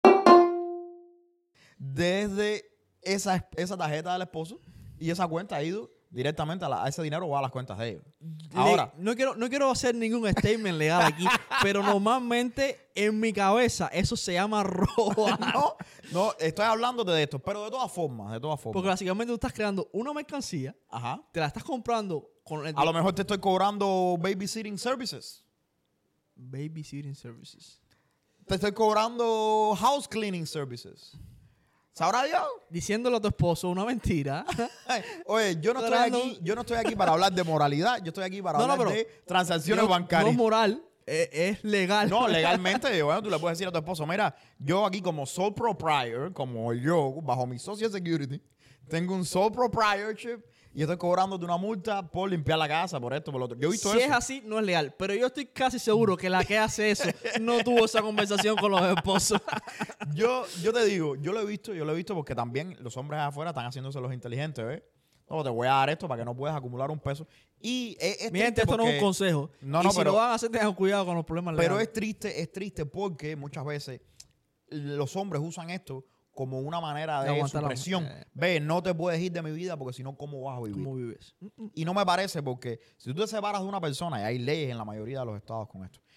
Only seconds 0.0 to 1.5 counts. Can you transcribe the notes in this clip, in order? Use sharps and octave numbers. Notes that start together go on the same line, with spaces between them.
G4
F4